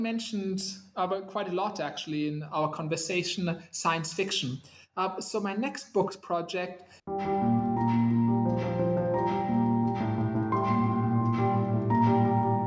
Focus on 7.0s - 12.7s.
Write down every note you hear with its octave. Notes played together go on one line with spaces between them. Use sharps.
G3
G3
A#2
A#2
A#2 A#5
A#2
A#2
G3
F3
F3
F3
F3
G3 A#5
G3
A#2
A#2
G3
A2
A2
A2
G3 C6
A#2
A#2
A#2
A2
G3
G3
A2
A#2 A#5
G3
G3
G3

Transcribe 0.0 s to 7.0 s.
mentioned about quite a lot actually in our conversation science fiction. Uh, so my next book project